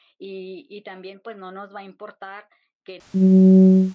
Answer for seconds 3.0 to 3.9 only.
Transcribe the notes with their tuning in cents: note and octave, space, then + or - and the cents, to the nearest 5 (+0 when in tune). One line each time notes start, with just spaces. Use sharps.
F#3 +30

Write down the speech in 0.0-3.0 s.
y, y también pues no nos va a importar que